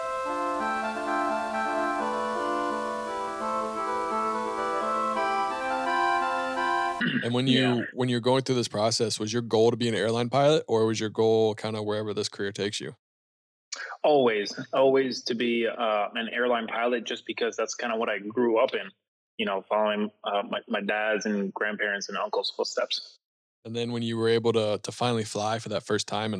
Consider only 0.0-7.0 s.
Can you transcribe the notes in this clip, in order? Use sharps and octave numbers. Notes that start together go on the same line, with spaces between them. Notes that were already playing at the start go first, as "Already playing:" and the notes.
Already playing: C5 E5
D4 F4
A3 E5 G5
F5 A5
D4 F4 A5
E5 G5
G5
A3 F5 A5
E5 G5
D4 F4
E5 G5
A3 B4 D5
D4 F4
A3
E4 G4
A3 A4 C5
A4
E4 G4
B4
A3 A4
B4
E4 G4
B4 D5
D5
A3 C5 E5
E4 G4 G5 B5
C4 A5
G5
F5 A5
F4 G5 B5
C4 F5 A5
F4 G5 B5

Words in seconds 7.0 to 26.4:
and when you yeah. when you're going through this process, was your goal to be an airline pilot, or was your goal kind of wherever this career takes you? Always, always to be uh, an airline pilot, just because that's kind of what I grew up in. You know, following uh, my, my dad's and grandparents and uncles' footsteps. And then when you were able to to finally fly for that first time in